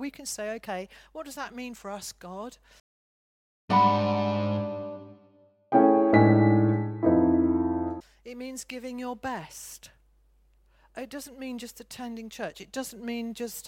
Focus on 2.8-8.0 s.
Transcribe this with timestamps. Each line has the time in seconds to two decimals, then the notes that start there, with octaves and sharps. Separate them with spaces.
3.70 G#2 G3 D4 D5 F#5 B5
5.72 A3 C#4 E4 G#4 G5
6.13 A2 G#3 D4 D#4 G#5 B6
7.03 F2 D#4 E4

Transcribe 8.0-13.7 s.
It means giving your best. It doesn't mean just attending church. It doesn't mean just